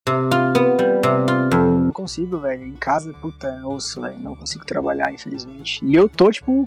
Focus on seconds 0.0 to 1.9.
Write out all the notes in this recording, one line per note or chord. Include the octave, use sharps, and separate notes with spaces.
C3
F4
B3
G3
C3
F4
F2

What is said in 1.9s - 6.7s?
consigo, velho. Em casa, puta, osso, velho. Não consigo trabalhar, infelizmente. E eu tô, tipo,